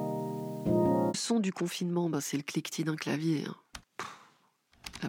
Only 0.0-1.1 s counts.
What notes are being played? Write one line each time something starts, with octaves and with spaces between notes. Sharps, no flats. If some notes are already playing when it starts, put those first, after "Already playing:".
Already playing: C3 D#3 G3 A#3 D#4
A#2 F3 G#3 D#4
C#4